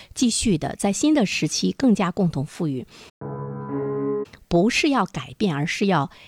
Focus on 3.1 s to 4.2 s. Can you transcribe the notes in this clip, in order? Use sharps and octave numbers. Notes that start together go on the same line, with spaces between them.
C#2
C#3 G#3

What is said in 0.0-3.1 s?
继续的在新的时期更加共同富裕。